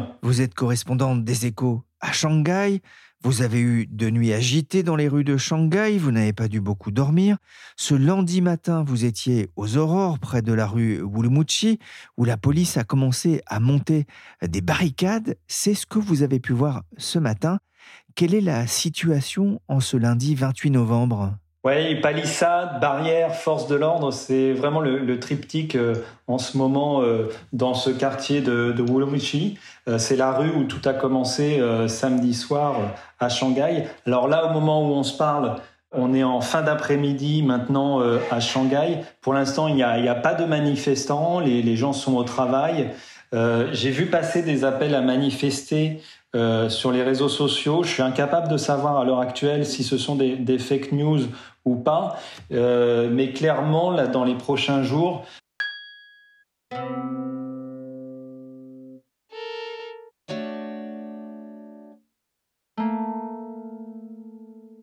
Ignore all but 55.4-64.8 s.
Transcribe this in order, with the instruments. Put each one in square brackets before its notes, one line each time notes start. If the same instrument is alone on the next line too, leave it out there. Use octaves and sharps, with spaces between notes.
[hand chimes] G#6
[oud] C3 B3
[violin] A4 A#4
[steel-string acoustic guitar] A3 D4 F#4 C#5 D5
[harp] A3 A#3